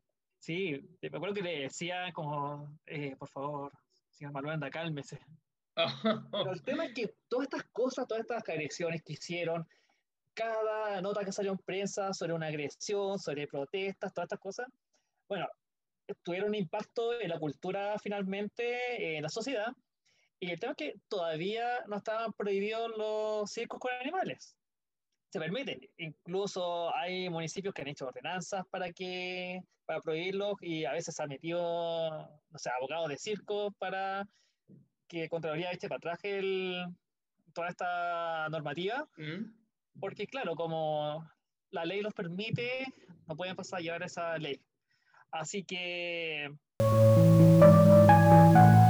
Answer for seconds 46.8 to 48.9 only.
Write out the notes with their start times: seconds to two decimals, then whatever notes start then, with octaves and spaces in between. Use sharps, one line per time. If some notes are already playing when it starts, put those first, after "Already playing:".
Already playing: A2 C#5
46.92 A2
47.17 E3
47.40 E3
47.62 G#2 D5
47.85 G#2
48.08 E3 G#5
48.32 E3
48.54 A2 F#5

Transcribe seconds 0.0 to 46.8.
sí, me acuerdo que le decía como, eh, por favor, señor Manuel, cálmese. Pero el tema es que todas estas cosas, todas estas agresiones que hicieron, cada nota que salió en prensa sobre una agresión, sobre protestas, todas estas cosas, bueno, tuvieron un impacto en la cultura finalmente, en la sociedad, y el tema es que todavía no estaban prohibidos los circos con animales. Se permiten. Incluso hay municipios que han hecho ordenanzas para, que, para prohibirlos y a veces se han metido, no sé, abogados de circo para que Contraloría eche para atrás el, toda esta normativa. Mm. Porque claro, como la ley los permite, no pueden pasar a llevar esa ley. Así que